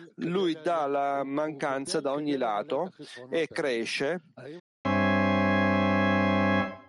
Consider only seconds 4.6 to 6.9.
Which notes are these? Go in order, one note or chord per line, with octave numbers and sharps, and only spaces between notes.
G2 C4 C#5 E5 G#5 C6